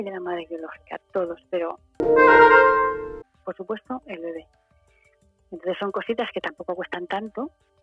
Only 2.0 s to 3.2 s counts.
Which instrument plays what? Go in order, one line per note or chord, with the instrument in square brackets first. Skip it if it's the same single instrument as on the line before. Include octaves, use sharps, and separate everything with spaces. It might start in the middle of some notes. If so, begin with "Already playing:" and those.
Already playing: [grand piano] D#4 F4 A4 A#4
[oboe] C5
[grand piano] A4 [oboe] A#4
[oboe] A#4
C5